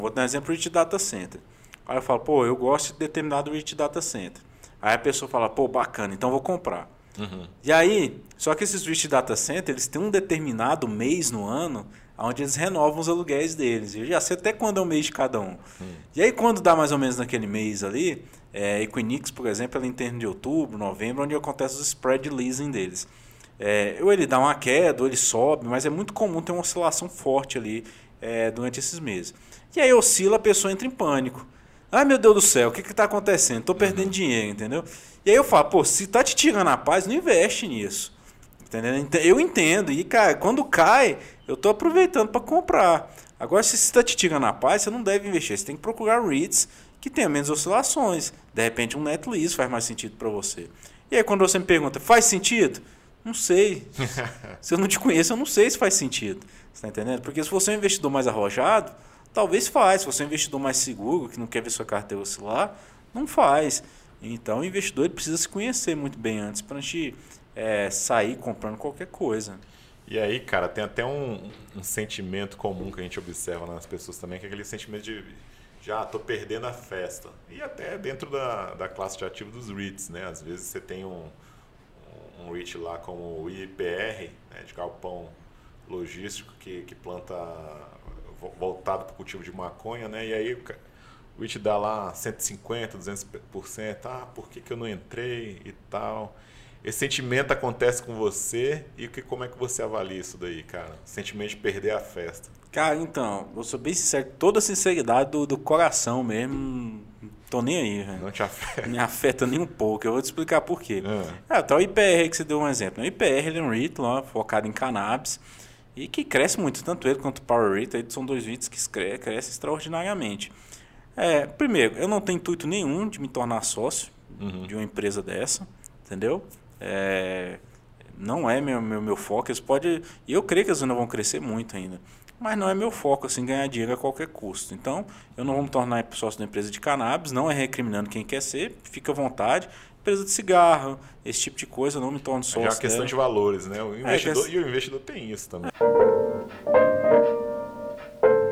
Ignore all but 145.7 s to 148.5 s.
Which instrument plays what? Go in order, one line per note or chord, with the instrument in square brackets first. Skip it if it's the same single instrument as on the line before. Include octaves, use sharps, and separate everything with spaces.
[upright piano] A#4 D5
A#4
A4 C5
D5
C5 D#5
D#5
A#4 D5
A4 C5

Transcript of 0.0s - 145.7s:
Vou dar um exemplo de data center. Aí eu falo, pô, eu gosto de determinado REIT data center. Aí a pessoa fala, pô, bacana, então vou comprar. Uhum. E aí, só que esses REIT data center, eles têm um determinado mês no ano onde eles renovam os aluguéis deles. Eu já sei até quando é o mês de cada um. Hum. E aí, quando dá mais ou menos naquele mês ali, é, Equinix, por exemplo, ela em termos de outubro, novembro, onde acontece os spread leasing deles. É, ou ele dá uma queda, ou ele sobe, mas é muito comum ter uma oscilação forte ali é, durante esses meses. E aí oscila, a pessoa entra em pânico. Ai meu Deus do céu, o que está acontecendo? Estou perdendo uhum. dinheiro, entendeu? E aí eu falo, pô, se tá te tirando a paz, não investe nisso. Entendeu? Eu entendo. E, cara, quando cai, eu estou aproveitando para comprar. Agora, se você está te tirando a paz, você não deve investir. Você tem que procurar REITs que tenha menos oscilações. De repente, um net lease faz mais sentido para você. E aí, quando você me pergunta, faz sentido? Não sei. se eu não te conheço, eu não sei se faz sentido. Você está entendendo? Porque se você é um investidor mais arrojado, Talvez faz. Se você é um investidor mais seguro, que não quer ver sua carteira oscilar, não faz. Então o investidor precisa se conhecer muito bem antes para a gente é, sair comprando qualquer coisa. E aí, cara, tem até um, um, sentimento comum que a gente observa nas pessoas também, que é aquele sentimento de já estou perdendo a festa. E até dentro da, da classe de ativo dos REITs, né? Às vezes você tem um, um REIT lá como o IPR, né, de galpão logístico, que, que planta voltado para o cultivo de maconha, né? E aí o IT dá lá 150, 200%. Ah, por que, que eu não entrei e tal? esse sentimento acontece com você e que, como é que você avalia isso daí, cara? Sentimento de perder a festa. Cara, então, vou ser bem sincero, toda a sinceridade do, do coração mesmo, tô nem aí, velho. Não te afeta? Me afeta nem um pouco, eu vou te explicar por quê. Ah. É, tá o IPR que você deu um exemplo. O IPR ele é um REIT lá, focado em cannabis e que cresce muito, tanto ele quanto o Power são dois REITs que crescem cresce extraordinariamente. É, primeiro, eu não tenho intuito nenhum de me tornar sócio Uhum. de uma empresa dessa, entendeu? É, não é meu, meu, meu foco. Eles podem, e eu creio que eles ainda vão crescer muito ainda. Mas não é meu foco, assim, ganhar dinheiro a qualquer custo. Então, eu não vou me tornar sócio da empresa de cannabis, não é recriminando quem quer ser, fica à vontade. Empresa de cigarro, esse tipo de coisa, eu não me torno sócio. Já é uma questão dela. de valores, né? O investidor, quest- E o investidor tem isso também.